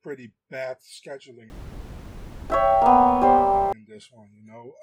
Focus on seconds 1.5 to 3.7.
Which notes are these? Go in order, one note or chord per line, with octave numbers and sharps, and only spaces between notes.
C#5 E5 G5
A#3 B3
G3 C5